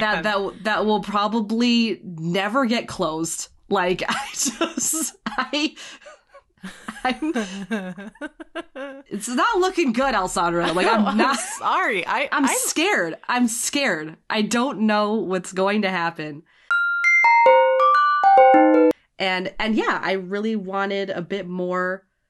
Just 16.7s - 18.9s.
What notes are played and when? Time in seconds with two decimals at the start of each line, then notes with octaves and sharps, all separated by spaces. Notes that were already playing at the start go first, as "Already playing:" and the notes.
16.71 F6
17.04 C7
17.24 A#5
17.46 C5
17.80 D6
17.95 F#6
18.24 G5
18.37 C5
18.54 D#4
18.74 B4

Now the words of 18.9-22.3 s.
And and yeah, I really wanted a bit more